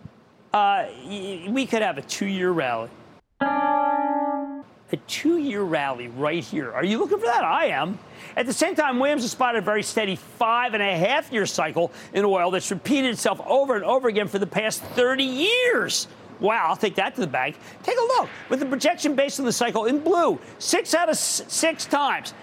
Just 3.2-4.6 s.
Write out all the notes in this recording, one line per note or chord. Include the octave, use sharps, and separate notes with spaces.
C#4 D4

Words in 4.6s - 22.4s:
a two year rally right here. Are you looking for that? I am. At the same time, Williams has spotted a very steady five and a half year cycle in oil that's repeated itself over and over again for the past 30 years. Wow, I'll take that to the bank. Take a look. With the projection based on the cycle in blue, six out of six times.